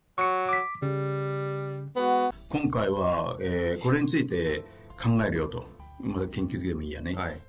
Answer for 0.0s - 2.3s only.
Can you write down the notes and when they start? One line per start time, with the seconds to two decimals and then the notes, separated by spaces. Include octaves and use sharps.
0.18 F#3 C#6 C#7
0.49 D6 B6
0.82 C#3 G3
1.96 G#3 B3 F#4